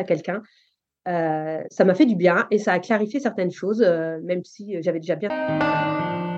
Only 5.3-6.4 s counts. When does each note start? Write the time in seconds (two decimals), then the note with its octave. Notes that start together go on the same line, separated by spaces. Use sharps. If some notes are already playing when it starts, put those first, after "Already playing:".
Already playing: C4 D#4
5.48 D#3
5.61 D4
5.74 D#3
5.99 F3